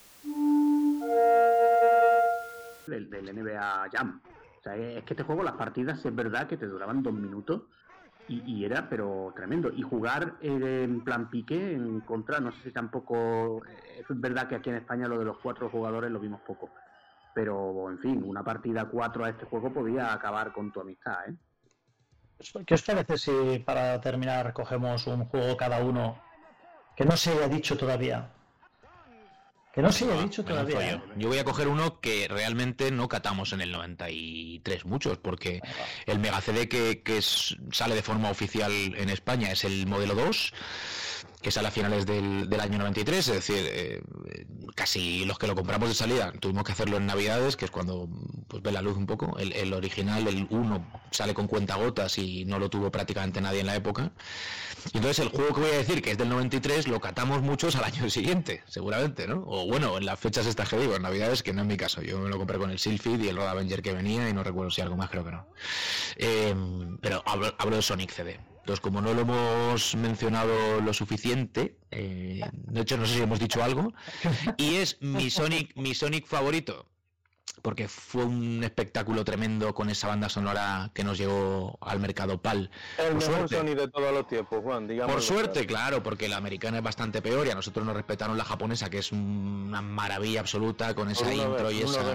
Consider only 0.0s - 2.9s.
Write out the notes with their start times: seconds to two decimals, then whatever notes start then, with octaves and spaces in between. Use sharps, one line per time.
0.25 D4
1.02 A#4 F5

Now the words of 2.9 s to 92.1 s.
del, del NBA Jam. O sea, es que este juego, las partidas, es verdad que te duraban dos minutos y, era, pero tremendo. Y jugar eh, en plan pique en contra, no sé si tampoco. Eh, es verdad que aquí en España lo de los cuatro jugadores lo vimos poco. Pero, en fin, una partida cuatro a este juego podía acabar con tu amistad, ¿eh? ¿Qué os parece si para terminar cogemos un juego cada uno que no se haya dicho todavía? Que no se haya dicho todavía. ¿eh? Yo. voy a coger uno que realmente no catamos en el 93 muchos, porque el Mega CD que, que sale de forma oficial en España es el modelo 2 que sale a finales del, del año 93, es decir, eh, casi los que lo compramos de salida tuvimos que hacerlo en Navidades, que es cuando pues ve la luz un poco. El, el original, el 1, sale con cuentagotas y no lo tuvo prácticamente nadie en la época. Entonces el juego que voy a decir, que es del 93, lo catamos muchos al año siguiente, seguramente, ¿no? O bueno, en las fechas estas que digo, en Navidades, que no es mi caso. Yo me lo compré con el Silphid y el Road Avenger que venía y no recuerdo si algo más, creo que no. Eh, pero hablo, hablo de Sonic CD. Entonces, como no lo hemos mencionado lo suficiente, eh, de hecho no sé si hemos dicho algo, y es mi Sonic, mi Sonic favorito, porque fue un espectáculo tremendo con esa banda sonora que nos llegó al mercado PAL. El mejor Sonic de todos los tiempos, Juan, digamos. Por suerte, claro. porque la americana es bastante peor y a nosotros nos respetaron la japonesa, que es una maravilla absoluta con esa intro y esa.